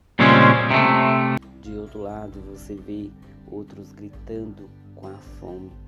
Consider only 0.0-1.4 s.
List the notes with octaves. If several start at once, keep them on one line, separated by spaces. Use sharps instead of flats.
A#2 C#3 G3 G#3 C4 C#4
C3 A3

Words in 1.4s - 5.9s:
De outro lado, você vê outros gritando com a fome